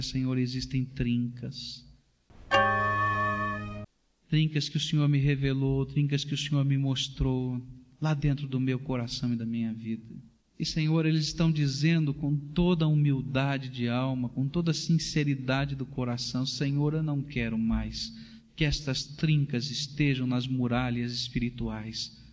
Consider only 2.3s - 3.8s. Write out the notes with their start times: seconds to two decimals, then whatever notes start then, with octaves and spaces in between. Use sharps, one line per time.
2.51 G#2 G4 C#5 D#5 G5 C#6 A6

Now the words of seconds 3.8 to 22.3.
trincas que o Senhor me revelou, trincas que o Senhor me mostrou lá dentro do meu coração e da minha vida. E, Senhor, eles estão dizendo com toda a humildade de alma, com toda a sinceridade do coração: Senhor, eu não quero mais que estas trincas estejam nas muralhas espirituais